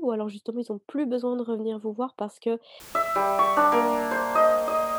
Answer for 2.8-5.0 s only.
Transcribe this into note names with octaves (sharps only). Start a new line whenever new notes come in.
E5
G3
C#6
D4
A#3
C5
D#5
D#5